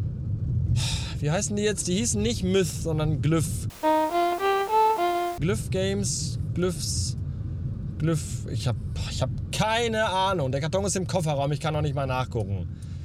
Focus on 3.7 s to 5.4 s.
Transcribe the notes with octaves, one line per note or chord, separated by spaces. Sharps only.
D#4
F4
G4
A4
F4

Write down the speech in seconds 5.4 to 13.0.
Glyph Games, Glyphs, Glyph. Ich habe ich hab keine Ahnung. Der Karton ist im Kofferraum, ich kann noch nicht mal nachgucken.